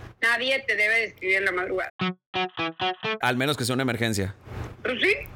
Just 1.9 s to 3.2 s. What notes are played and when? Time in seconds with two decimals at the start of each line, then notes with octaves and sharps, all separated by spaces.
2.01 F#3
2.35 F#3
2.59 E3
2.82 F#3
3.05 A3